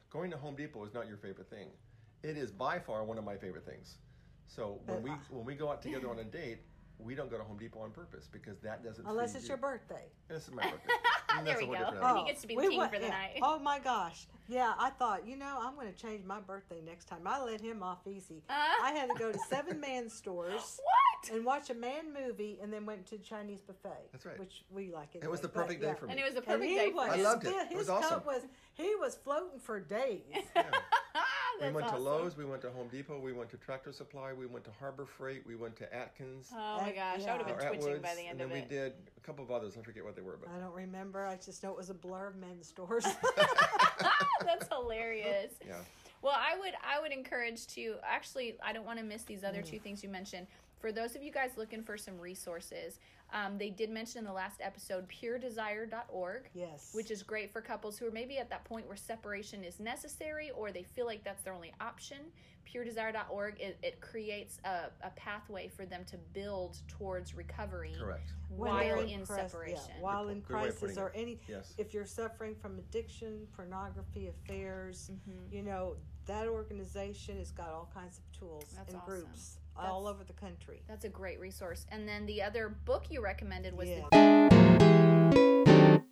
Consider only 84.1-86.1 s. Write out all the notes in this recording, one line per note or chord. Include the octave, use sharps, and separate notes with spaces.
G#3 D4 G#4 D#5 E5 G#5
D#2 A2 F3 F#3 G#3 A#3
E3 G#3 G4 G#4
C#4 B4
D#3 F#3 A3 C4 D4 G4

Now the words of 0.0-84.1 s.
Going to Home Depot is not your favorite thing. It is by far one of my favorite things. So when But we I- when we go out together on a date, we don't go to Home Depot on purpose because that doesn't. Unless it's you. your birthday. This is my birthday. And There that's we go. different Oh. He gets to be the we king went- for the yeah. night. Oh my gosh. Yeah, I thought, you know, I'm going to change my birthday next time. I let him off easy. Uh-huh. I had to go to seven man stores What? and watch a man movie and then went to Chinese buffet. That's right. Which we like It It was the perfect but, day yeah. for me. And it was a perfect day for was, I loved it. still- It His was awesome. was he was floating for days. we That's went to. Lowe's, we went to Home Depot, we went to Tractor Supply, we went to Harbor Freight, we went to Atkins, Oh my gosh, I would have been twitching by Atwoods, the end of it. and then we did a couple of others. I forget what they were, but I don't remember. I just know it was a blur of men's stores. That's hilarious. yeah. Well, I would I would encourage to actually I don't want to miss these other Mm. two things you mentioned. For those of you guys looking for some resources, um, they did mention in the last episode puredesire.org. Yes. Which is great for couples who are maybe at that point where separation is necessary or they feel like that's their only option. Puredesire.org, it, it creates a, a pathway for them to build towards recovery Correct. While they're in crus- separation. Yeah, while in po- good way of crisis or any, Yes. if you're suffering from addiction, pornography, affairs, Mm-hmm. you know, that organization has got all kinds of tools That's and awesome. groups all over the country. That's a great resource. And then the other book you recommended was Yes.